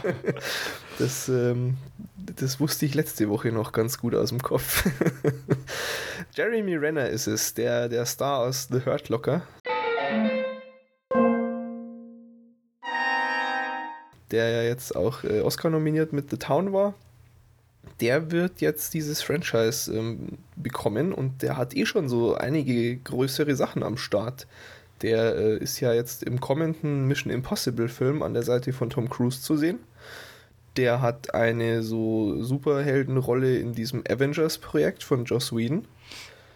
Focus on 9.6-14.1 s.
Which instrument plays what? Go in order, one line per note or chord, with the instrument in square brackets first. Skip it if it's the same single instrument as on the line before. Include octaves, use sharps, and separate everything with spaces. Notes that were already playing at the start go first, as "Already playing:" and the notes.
[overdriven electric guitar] B4 A5
A#4
C#5 F5
A3
C5
[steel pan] A#3 C5
[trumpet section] B3 C4 D#4 G5 G#5 A#5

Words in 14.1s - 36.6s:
der ja jetzt auch äh, Oscar nominiert mit The Town war. Der wird jetzt dieses Franchise ähm, bekommen und der hat eh schon so einige größere Sachen am Start. Der äh, ist ja jetzt im kommenden Mission Impossible Film an der Seite von Tom Cruise zu sehen. Der hat eine so Superheldenrolle in diesem Avengers-Projekt von Joss Whedon.